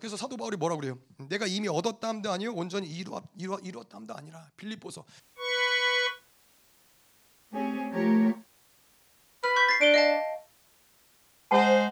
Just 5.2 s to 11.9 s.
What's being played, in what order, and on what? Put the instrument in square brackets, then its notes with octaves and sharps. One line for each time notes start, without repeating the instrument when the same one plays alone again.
[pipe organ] B4 C#6
[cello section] A3 C4 C#4 G4 G#4
F3 A3 F4 G4 A#4 C#5
[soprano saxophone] B4 [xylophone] F6
[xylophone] C#6 G6 B6
A6 C7
[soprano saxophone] D4 [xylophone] D7 G7
[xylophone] D#5 F5 A5
[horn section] G#3 C5 [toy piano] F#5 A5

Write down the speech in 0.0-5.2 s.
그래서 사도 바울이 뭐라 그래요? 내가 이미 얻었다 함도 아니요 온전히 이루었 이루, 이루었다 함도 아니라 빌립보서